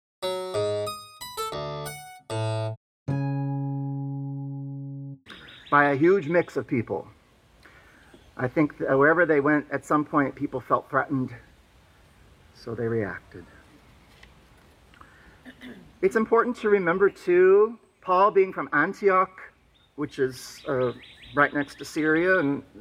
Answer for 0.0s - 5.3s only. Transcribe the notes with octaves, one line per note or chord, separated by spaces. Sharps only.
F#3
G#2
D#6
B5
A4
D2
F#5
A2
C#3 G#5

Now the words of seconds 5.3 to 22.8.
by a huge mix of people. I think wherever they went, at some point, people felt threatened, so they reacted. It's important to remember, too, Paul being from Antioch, which is uh, right next to Syria and